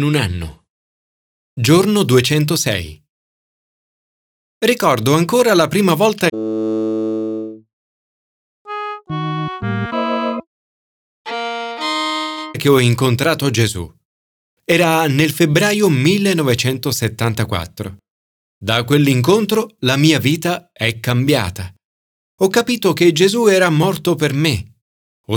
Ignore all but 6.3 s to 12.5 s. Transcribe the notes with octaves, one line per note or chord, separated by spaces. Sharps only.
A2
G#4
D#3 F#4
A2 G3 A#3
A#3 E4 C5 D#5
A#3
D#4 C6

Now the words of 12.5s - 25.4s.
che ho incontrato Gesù. Era nel febbraio 1974. Da quell'incontro la mia vita è cambiata. Ho capito che Gesù era morto per me. Ho